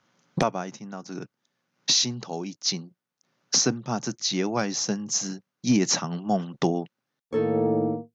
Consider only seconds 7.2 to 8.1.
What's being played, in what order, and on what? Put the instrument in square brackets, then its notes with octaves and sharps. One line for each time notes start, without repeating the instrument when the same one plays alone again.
[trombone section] A2 D#3 A#3 [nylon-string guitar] D#4 A4 C#5